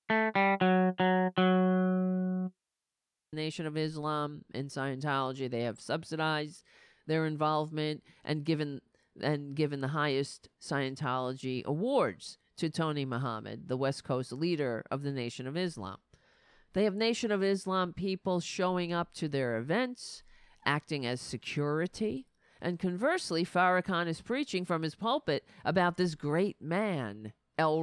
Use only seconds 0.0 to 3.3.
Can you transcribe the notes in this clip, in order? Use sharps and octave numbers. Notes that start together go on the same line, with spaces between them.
A3
G3
F#3
F#3
F#3